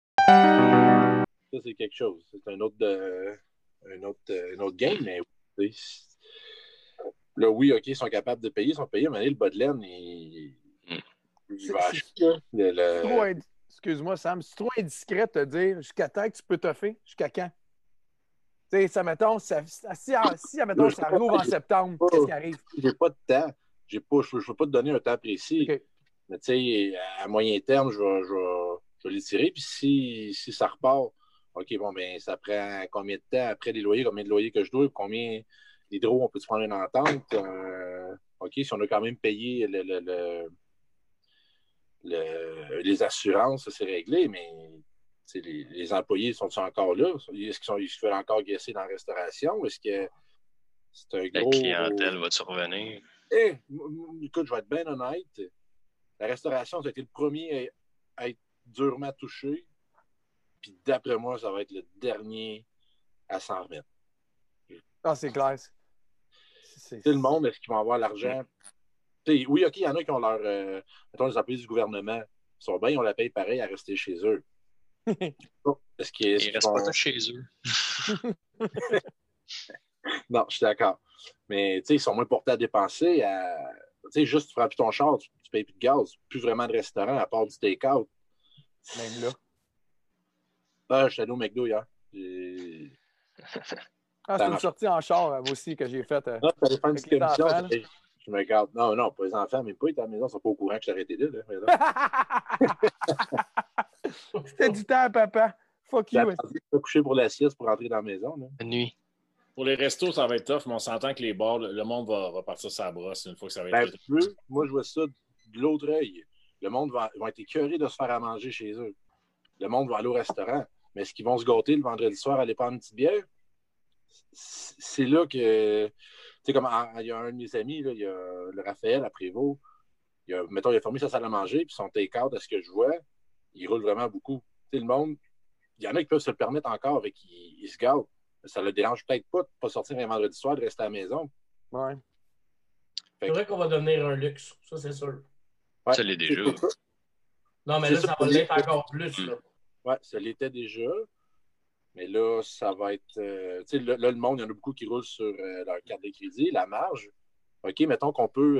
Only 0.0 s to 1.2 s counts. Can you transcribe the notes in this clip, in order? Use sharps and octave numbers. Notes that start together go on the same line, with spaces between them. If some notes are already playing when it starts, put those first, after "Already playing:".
G5
G3 F#5
D#4
B2
B2
G3
B2